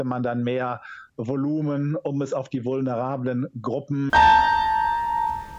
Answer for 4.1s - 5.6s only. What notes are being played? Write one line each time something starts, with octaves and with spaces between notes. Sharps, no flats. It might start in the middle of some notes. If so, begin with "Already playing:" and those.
A5 A#5 G6